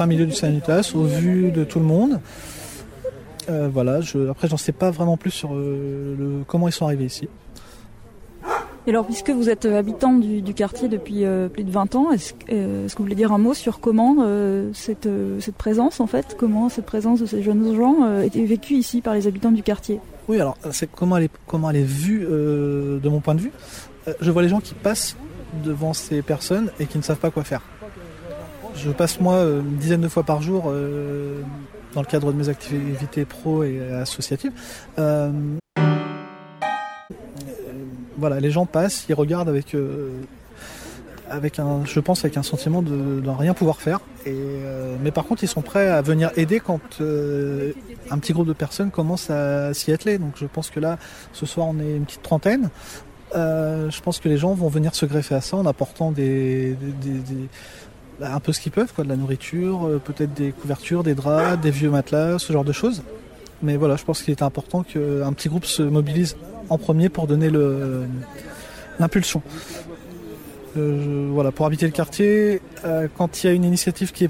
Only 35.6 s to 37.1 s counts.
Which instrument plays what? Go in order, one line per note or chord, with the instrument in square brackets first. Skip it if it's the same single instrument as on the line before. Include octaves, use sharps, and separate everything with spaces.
[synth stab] D#3 D4 [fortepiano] F#3 G3
[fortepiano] D#5 G5 G#5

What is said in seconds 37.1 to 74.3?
Voilà, les gens passent, ils regardent avec, euh, avec un, je pense avec un sentiment de, de rien pouvoir faire. Euh, mais par contre, ils sont prêts à venir aider quand euh, un petit groupe de personnes commence à s'y atteler. Donc je pense que là, ce soir, on est une petite trentaine. Je pense que les gens vont venir se greffer à ça en apportant bah, un peu ce qu'ils peuvent, quoi, de la nourriture, peut-être des couvertures, des draps, des vieux matelas, ce genre de choses. Mais voilà, je pense qu'il est important qu'un petit groupe se mobilise en premier pour donner l'impulsion. Euh, voilà, pour habiter le quartier, euh, quand il y a une initiative qui est